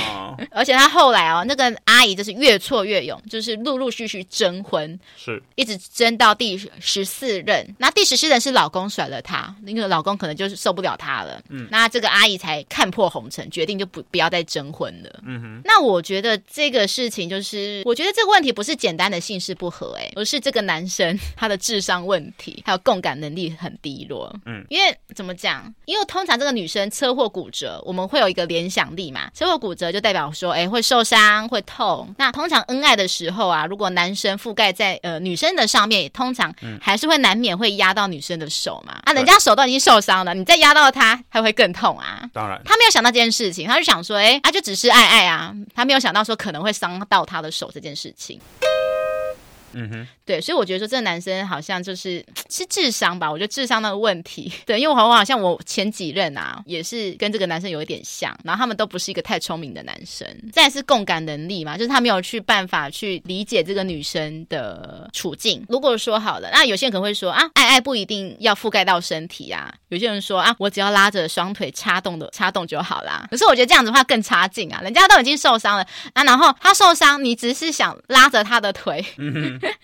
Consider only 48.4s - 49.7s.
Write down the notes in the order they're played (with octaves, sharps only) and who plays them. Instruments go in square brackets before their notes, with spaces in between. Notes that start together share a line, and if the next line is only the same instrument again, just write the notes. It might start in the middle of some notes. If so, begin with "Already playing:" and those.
[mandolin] C5 D#5